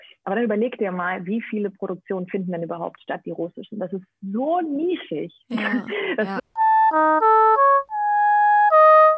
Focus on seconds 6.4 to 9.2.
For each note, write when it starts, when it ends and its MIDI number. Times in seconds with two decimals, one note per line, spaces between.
6.58 6.92 81
6.92 7.17 63
7.21 7.54 69
7.57 7.78 73
7.91 8.68 80
8.71 9.14 75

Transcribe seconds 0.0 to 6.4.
Aber dann überleg dir mal, wie viele Produktionen finden denn überhaupt statt, die russischen? Das ist so nischig. Ja, das ja.